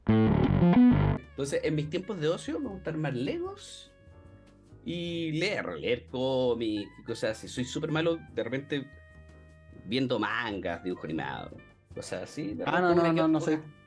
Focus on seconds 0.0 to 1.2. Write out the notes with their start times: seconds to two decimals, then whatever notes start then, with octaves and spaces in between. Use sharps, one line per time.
0.09 A2
0.27 D1
0.48 F#1
0.61 F3
0.76 B3
0.91 G1